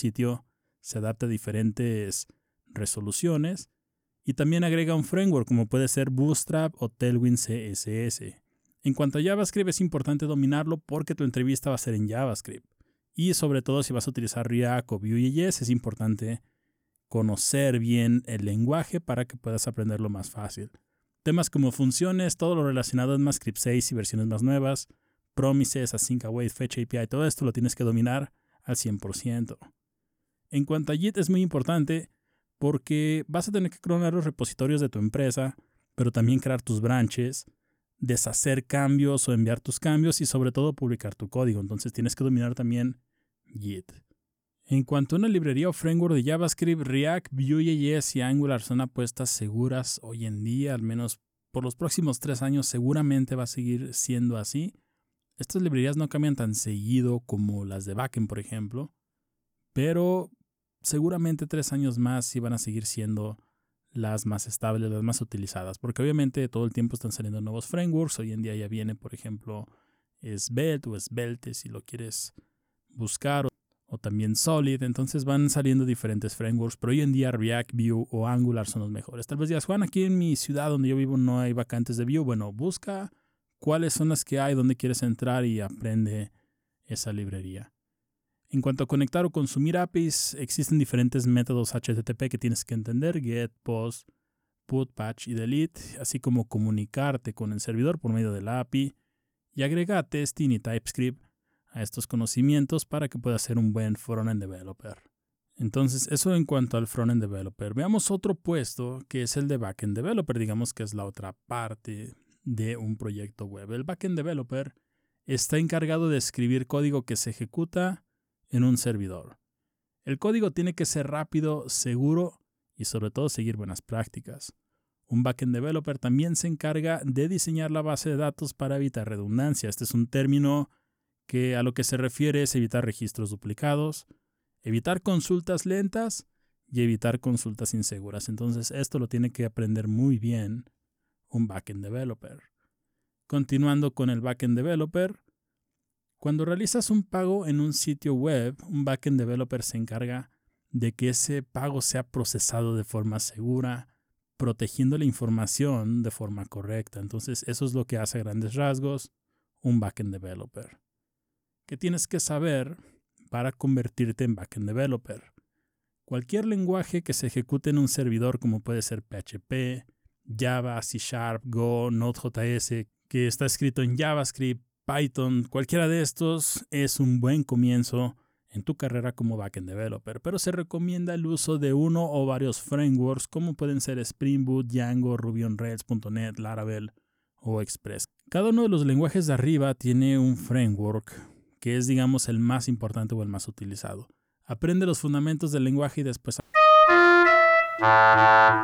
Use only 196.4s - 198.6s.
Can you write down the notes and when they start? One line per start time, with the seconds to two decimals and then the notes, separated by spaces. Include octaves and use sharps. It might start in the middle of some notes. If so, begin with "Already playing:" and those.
196.55 D#5
196.88 F4
197.25 E5
197.81 A2
198.14 A2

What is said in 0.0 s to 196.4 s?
sitio se adapte a diferentes resoluciones y también agrega un framework como puede ser Bootstrap o Tailwind CSS. En cuanto a JavaScript es importante dominarlo porque tu entrevista va a ser en JavaScript. Y sobre todo si vas a utilizar React o Vue.js es importante conocer bien el lenguaje para que puedas aprenderlo más fácil. Temas como funciones, todo lo relacionado en Script 6 y versiones más nuevas, promises, async await, fetch API, todo esto lo tienes que dominar al 100%. En cuanto a Git es muy importante porque vas a tener que clonar los repositorios de tu empresa, pero también crear tus branches, deshacer cambios o enviar tus cambios y sobre todo publicar tu código. Entonces tienes que dominar también Git. En cuanto a una librería o framework de JavaScript, React, Vue.js y Angular son apuestas seguras hoy en día, al menos por los próximos tres años seguramente va a seguir siendo así. Estas librerías no cambian tan seguido como las de backend, por ejemplo, pero seguramente tres años más sí van a seguir siendo las más estables, las más utilizadas, porque obviamente todo el tiempo están saliendo nuevos frameworks. Hoy en día ya viene, por ejemplo, Svelte o Svelte si lo quieres buscar, o, también Solid. Entonces van saliendo diferentes frameworks, pero hoy en día React, Vue o Angular son los mejores. Tal vez digas, Juan, aquí en mi ciudad donde yo vivo no hay vacantes de Vue. Bueno, busca cuáles son las que hay, dónde quieres entrar y aprende esa librería. En cuanto a conectar o consumir APIs, existen diferentes métodos HTTP que tienes que entender, get, post, put, patch y delete, así como comunicarte con el servidor por medio de la API y agrega testing y TypeScript a estos conocimientos para que puedas ser un buen frontend developer. Entonces, eso en cuanto al frontend developer. Veamos otro puesto que es el de backend developer, digamos que es la otra parte de un proyecto web. El backend developer está encargado de escribir código que se ejecuta en un servidor. El código tiene que ser rápido, seguro y sobre todo seguir buenas prácticas. Un backend developer también se encarga de diseñar la base de datos para evitar redundancia. Este es un término que a lo que se refiere es evitar registros duplicados, evitar consultas lentas y evitar consultas inseguras. Entonces esto lo tiene que aprender muy bien un backend developer. Continuando con el backend developer, cuando realizas un pago en un sitio web, un backend developer se encarga de que ese pago sea procesado de forma segura, protegiendo la información de forma correcta. Entonces, eso es lo que hace a grandes rasgos un backend developer. ¿Qué tienes que saber para convertirte en backend developer? Cualquier lenguaje que se ejecute en un servidor, como puede ser PHP, Java, C Sharp, Go, Node.js, que está escrito en JavaScript, Python, cualquiera de estos es un buen comienzo en tu carrera como backend developer, pero se recomienda el uso de uno o varios frameworks como pueden ser Spring Boot, Django, Ruby on Rails, .NET, Laravel o Express. Cada uno de los lenguajes de arriba tiene un framework que es digamos el más importante o el más utilizado. Aprende los fundamentos del lenguaje y después